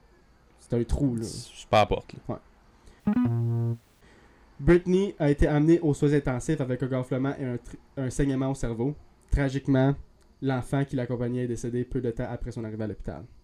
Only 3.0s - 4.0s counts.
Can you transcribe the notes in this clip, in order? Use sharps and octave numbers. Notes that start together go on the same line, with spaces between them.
G#3
B3
A#2